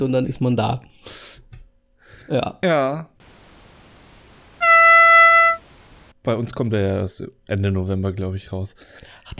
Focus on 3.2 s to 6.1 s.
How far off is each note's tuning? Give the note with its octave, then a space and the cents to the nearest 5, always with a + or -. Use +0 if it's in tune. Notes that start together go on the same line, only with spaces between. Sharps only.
E5 +20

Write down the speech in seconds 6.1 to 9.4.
bei uns kommt er ja Ende November, glaube ich, raus. Ach,